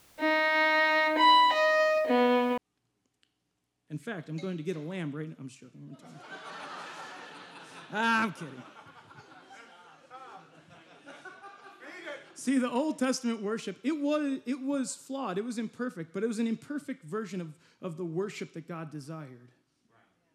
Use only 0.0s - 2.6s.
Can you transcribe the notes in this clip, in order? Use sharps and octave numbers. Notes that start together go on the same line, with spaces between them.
D#4
B5
D#5
B3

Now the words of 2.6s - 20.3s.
In fact, I'm going to get a lamb right now. I'm just joking. ah, I'm kidding. See, the Old Testament worship, it was, it was flawed, it was imperfect, but it was an imperfect version of, of the worship that God desired.